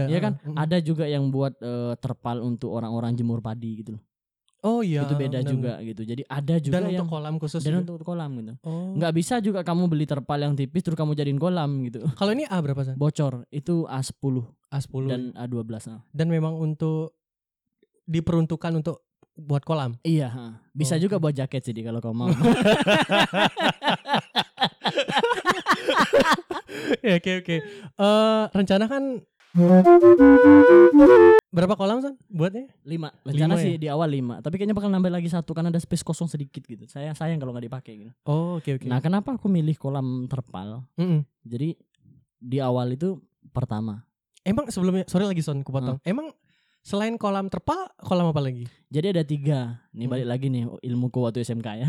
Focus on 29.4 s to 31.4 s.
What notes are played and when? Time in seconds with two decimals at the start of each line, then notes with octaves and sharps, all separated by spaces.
29.55 F3
29.68 F#3 C#5
29.84 F4 F5
30.00 F4 D5
30.18 C#4 B4
30.43 D4
30.67 F4
30.92 D4
30.99 C#5
31.06 F#4 B4
31.16 F4 A4